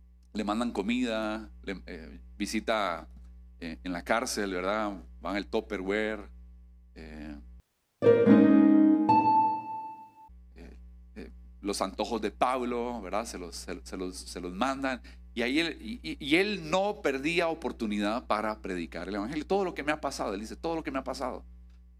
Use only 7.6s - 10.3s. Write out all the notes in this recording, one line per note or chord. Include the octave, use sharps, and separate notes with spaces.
A#4 C5 D5
G#3 C#4 D#4
A5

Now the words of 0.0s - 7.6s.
le mandan comida, eh, visita en la cárcel, ¿verdad? Van al Topperware,